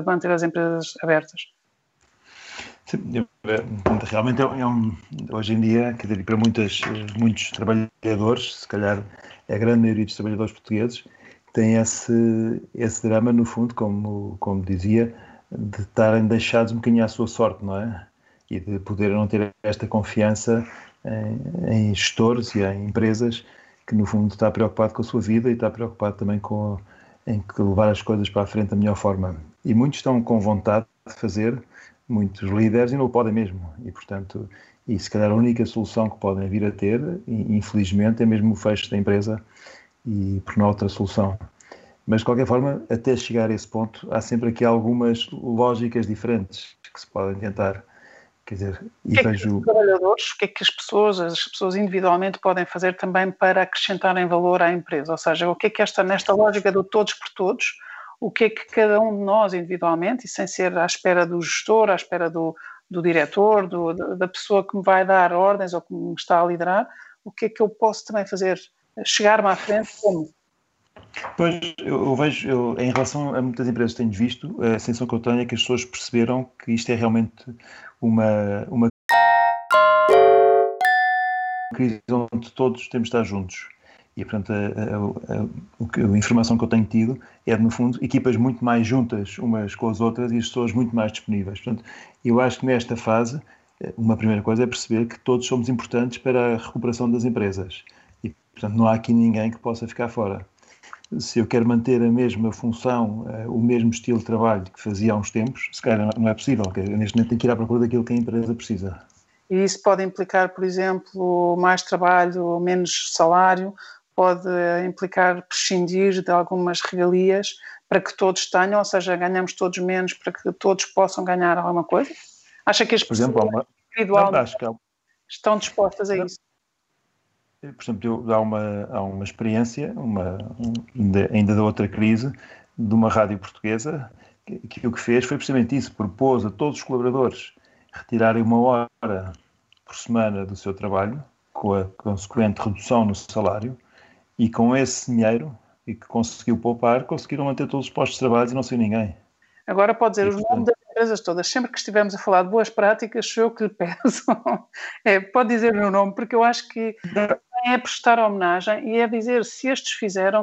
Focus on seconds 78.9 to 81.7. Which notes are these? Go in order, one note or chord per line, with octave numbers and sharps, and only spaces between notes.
F5 G5 A#5 A#6
D#5 C6 F6
G4 A4 C#5 F5
F#5 A6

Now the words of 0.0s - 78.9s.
de manter as empresas abertas. Sim, realmente é um, hoje em dia, quer dizer, para muitas, muitos trabalhadores, se calhar é a grande maioria dos trabalhadores portugueses, tem esse, esse drama, no fundo, como, como dizia, de estarem deixados um bocadinho à sua sorte, não é? E de poderem não ter esta confiança em, em, gestores e em empresas que, no fundo, está preocupado com a sua vida e está preocupado também com em levar as coisas para a frente da melhor forma. E muitos estão com vontade de fazer, muitos líderes, e não o podem mesmo. E, portanto, e se calhar a única solução que podem vir a ter, infelizmente, é mesmo o fecho da empresa e por não outra solução. Mas, de qualquer forma, até chegar a esse ponto, há sempre aqui algumas lógicas diferentes que se podem tentar. Quer dizer, e o que vejo. É que os trabalhadores, o que é que as pessoas, as pessoas individualmente podem fazer também para acrescentarem valor à empresa? Ou seja, o que é que esta, nesta lógica do todos por todos, o que é que cada um de nós individualmente, e sem ser à espera do gestor, à espera do, do diretor, do, da pessoa que me vai dar ordens ou que me está a liderar, o que é que eu posso também fazer chegar-me à frente como? Pois, eu, vejo, eu, em relação a muitas empresas que tenho visto, a sensação que eu tenho é que as pessoas perceberam que isto é realmente uma, uma